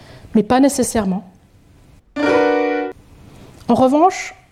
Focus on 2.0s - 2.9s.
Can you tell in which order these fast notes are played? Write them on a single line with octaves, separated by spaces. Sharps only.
D4 D5 A#4 F#4 B4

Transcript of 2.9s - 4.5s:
En revanche,